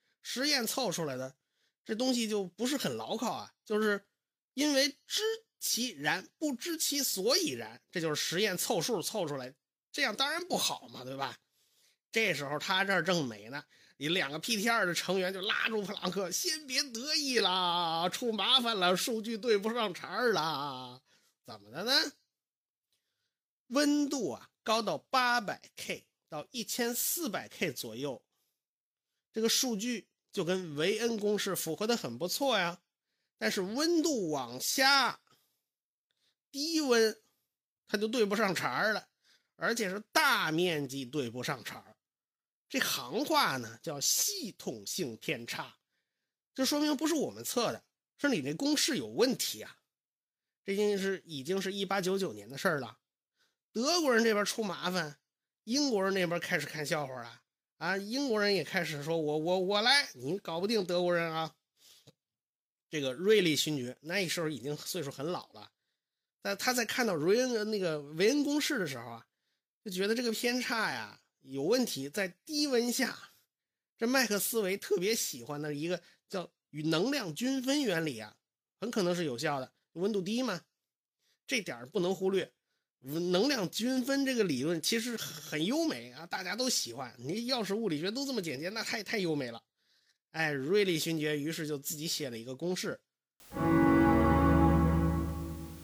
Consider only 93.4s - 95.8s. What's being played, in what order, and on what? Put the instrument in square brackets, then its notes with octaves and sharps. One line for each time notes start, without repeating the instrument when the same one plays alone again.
[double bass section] F#1 D#2 A2 E3 A#3 C#4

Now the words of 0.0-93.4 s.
实验凑出来的这东西就不是很牢靠啊。就是因为知其然，不知其所以然，这就是实验凑数凑出来，这样当然不好嘛，对吧？这时候他这儿正美呢，你两个 PTR 的成员就拉住普朗克，先别得意啦，出麻烦了，数据对不上茬儿了。怎么的呢？温度啊，高到八百 K。到一千四百 K 左右，这个数据就跟维恩公式符合的很不错呀。但是温度往下低温它就对不上茬了，而且是大面积对不上茬这行话呢叫系统性偏差，这说明不是我们测的，是你那公式有问题啊。这已经是已经是一八九九年的事儿了，德国人这边出麻烦，英国人那边开始看笑话了啊！英国人也开始说：“我我我来，你搞不定德国人啊！”这个瑞利勋爵那时候已经岁数很老了，但他在看到瑞恩那个维恩公式的时候啊，就觉得这个偏差呀有问题，在低温下，这麦克斯韦特别喜欢的一个叫与能量均分原理啊，很可能是有效的。温度低嘛，这点不能忽略。能量均分这个理论其实很优美啊，大家都喜欢。你要是物理学都这么简洁，那太太优美了。哎，瑞利勋爵于是就自己写了一个公式。